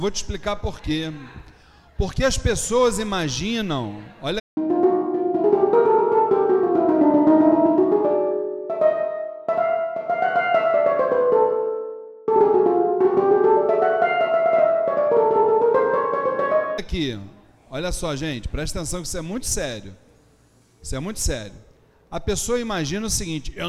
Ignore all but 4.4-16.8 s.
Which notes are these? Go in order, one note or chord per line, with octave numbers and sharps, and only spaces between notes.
D#4
F4
F#4
F4
E4
G#4
G4
F#4
A#4
A4
G#4
A4
G4
F#4
F4
E4
D#4
D4
D4
D#4
E4
E4
E4
F#4
G#4
D5
E5
D#5
E5
F5
E5
F5
F#5
F5
E5
D5
C#5
C5
B4
A4
A4
G4
G#4
F#4
F4
F#4
G4
G4
G#4
A4
D5
E5
F#5
F5
E5
E5
F5
E5
D#5
C#5
D5
A#4
A4
A4
G#4
A4
A#4
C5
C#5
C#5
C5
C#5
D#5